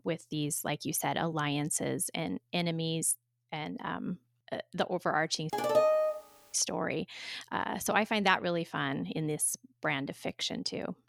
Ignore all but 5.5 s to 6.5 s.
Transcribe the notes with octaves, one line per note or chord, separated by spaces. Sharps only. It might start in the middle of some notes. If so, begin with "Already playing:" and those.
G#4
D4
D5
A4
D#5